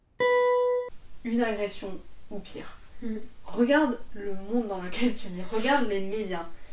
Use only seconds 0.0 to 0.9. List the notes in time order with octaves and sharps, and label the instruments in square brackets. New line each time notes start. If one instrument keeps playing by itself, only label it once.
[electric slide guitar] B4